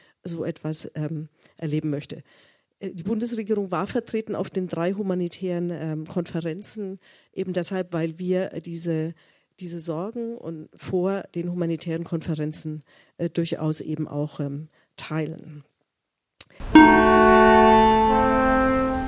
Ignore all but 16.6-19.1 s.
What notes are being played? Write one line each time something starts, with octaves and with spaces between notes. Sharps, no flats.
A3 D#4 F#4
C4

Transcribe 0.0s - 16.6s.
so etwas ähm, erleben möchte. Äh, die Bundesregierung war vertreten auf den drei humanitären ähm, Konferenzen, eben deshalb, weil wir diese, diese Sorgen und vor den humanitären Konferenzen äh, durchaus eben auch ähm, teilen.